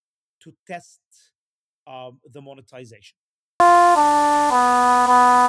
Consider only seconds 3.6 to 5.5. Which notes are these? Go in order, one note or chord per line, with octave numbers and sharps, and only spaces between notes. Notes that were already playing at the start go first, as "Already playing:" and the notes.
Already playing: F4
D4
B3
B3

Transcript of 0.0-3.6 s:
to test um, the monetization